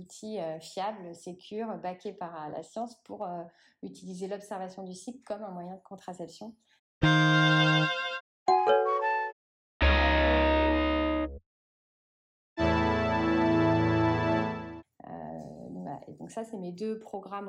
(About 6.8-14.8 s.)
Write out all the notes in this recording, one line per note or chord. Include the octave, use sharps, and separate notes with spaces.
D#3 C5 F5
F#4 F#5 G#5
A4 B4 C#5
C#6
A5
C#2 D#4 C#5 D#5
E2 A2 E4 A5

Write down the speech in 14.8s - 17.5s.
Et donc ça, c'est mes deux programmes